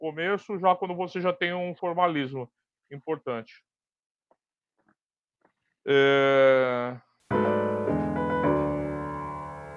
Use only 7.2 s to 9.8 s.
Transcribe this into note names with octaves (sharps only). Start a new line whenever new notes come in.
G#2 F#3 A3 B4
D5
E2 D3 G#3
B4
B4
D2 D3 F#3 D5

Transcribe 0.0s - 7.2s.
começo, já quando você já tem um formalismo importante. É,